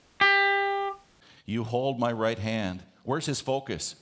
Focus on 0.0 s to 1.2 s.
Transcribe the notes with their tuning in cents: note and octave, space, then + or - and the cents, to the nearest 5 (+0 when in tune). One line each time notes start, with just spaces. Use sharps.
G4 +20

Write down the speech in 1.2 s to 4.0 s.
You hold my right hand. Where's his focus?